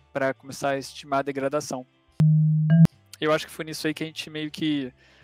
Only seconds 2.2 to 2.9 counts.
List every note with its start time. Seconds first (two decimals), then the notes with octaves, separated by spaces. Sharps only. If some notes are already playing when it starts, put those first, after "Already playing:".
Already playing: D#3
2.70 E3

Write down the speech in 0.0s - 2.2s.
para começar a estimar a degradação.